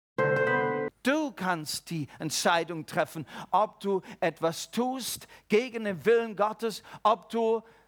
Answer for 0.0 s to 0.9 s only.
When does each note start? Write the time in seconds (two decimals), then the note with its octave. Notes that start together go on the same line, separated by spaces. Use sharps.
0.18 D3 C5
0.36 C5
0.47 B3 B4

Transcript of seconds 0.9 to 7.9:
Du kannst die Entscheidung treffen, ob du etwas tust gegen den Willen Gottes, ob du